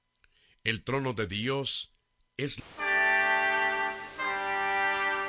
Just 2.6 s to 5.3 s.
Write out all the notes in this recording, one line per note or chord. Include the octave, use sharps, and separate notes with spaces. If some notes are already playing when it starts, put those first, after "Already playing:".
A3 D4 G4 D5
G3 D4 G4 C5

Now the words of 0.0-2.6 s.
El trono de Dios es